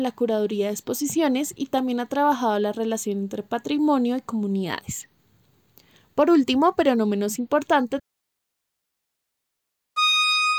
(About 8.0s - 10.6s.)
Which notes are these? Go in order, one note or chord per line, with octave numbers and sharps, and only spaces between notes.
D#6